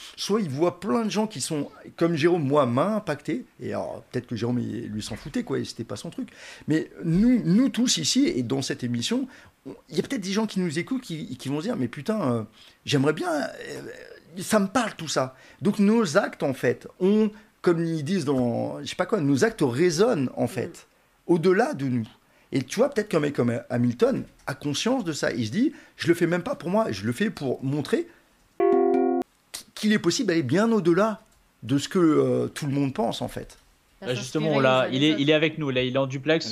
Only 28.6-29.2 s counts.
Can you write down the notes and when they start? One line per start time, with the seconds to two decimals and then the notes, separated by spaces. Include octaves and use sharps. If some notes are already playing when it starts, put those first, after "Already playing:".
Already playing: F4 G4 F5
28.72 C4
28.94 C4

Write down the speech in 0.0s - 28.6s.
Soit ils voient plein de gens qui sont, comme Jérôme, moi, main impactés, et alors peut-être que Jérôme, il- lui s'en foutait, quoi, et c'était pas son truc. Mais nous, nous tous ici, et dans cette émission, on- il y a peut-être des gens qui nous écoutent qui, vont dire, mais putain, euh, j'aimerais bien, euh, ça me parle tout ça. Donc nos actes, en fait, ont, comme ils disent dans, je sais pas quoi, nos actes résonnent, en fait, au-delà de nous. Et tu vois, peut-être qu'un mec comme Hamilton a conscience de ça. Il se dit, je le fais même pas pour moi, je le fais pour montrer